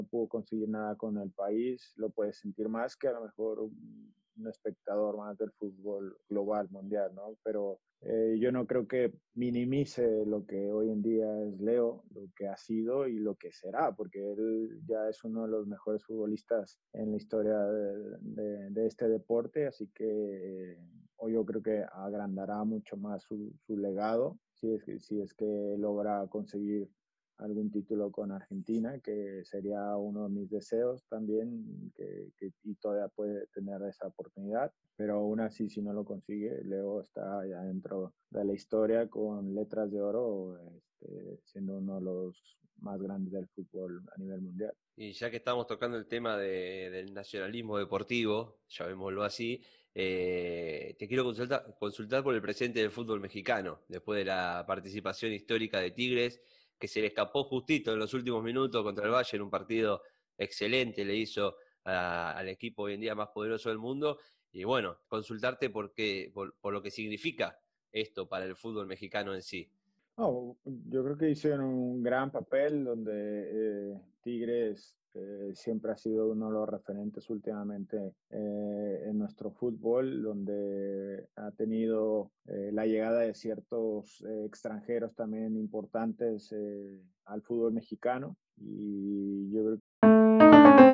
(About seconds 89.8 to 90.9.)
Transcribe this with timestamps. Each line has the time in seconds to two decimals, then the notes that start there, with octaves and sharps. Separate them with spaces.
90.03 A3
90.40 D#4
90.52 D4
90.65 C#4
90.78 C4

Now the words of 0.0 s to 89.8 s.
pudo conseguir nada con el país, lo puede sentir más que a lo mejor espectador más del fútbol global, mundial, ¿no? Pero eh, yo no creo que minimice lo que hoy en día es Leo, lo que ha sido y lo que será, porque él ya es uno de los mejores futbolistas en la historia de, este deporte, así que eh, hoy yo creo que agrandará mucho más su, legado si es que logra conseguir algún título con Argentina, que sería uno de mis deseos también, que, y todavía puede tener esa oportunidad, pero aún así si no lo consigue, Leo está ya dentro de la historia con letras de oro, este, siendo uno de los más grandes del fútbol a nivel mundial. Y ya que estamos tocando el tema del nacionalismo deportivo, llamémoslo así, eh, te quiero consultar, consultar por el presente del fútbol mexicano, después de la participación histórica de Tigres, que se le escapó justito en los últimos minutos contra el Valle en un partido excelente, le hizo al equipo hoy en día más poderoso del mundo, y bueno, consultarte por, qué, por, lo que significa esto para el fútbol mexicano en sí. Yo creo que hicieron un gran papel donde eh, Tigres eh, siempre ha sido uno de los referentes últimamente eh, en nuestro fútbol, donde ha tenido la llegada de ciertos extranjeros también importantes al fútbol mexicano. Y yo creo